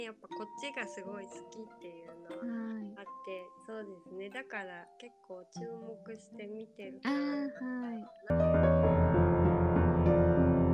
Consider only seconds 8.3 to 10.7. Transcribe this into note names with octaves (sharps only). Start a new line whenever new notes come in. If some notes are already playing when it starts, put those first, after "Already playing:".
Already playing: E2 D5
D#5
D5
E2
C#5
F1
F3
F3
E2
F3 D5
C3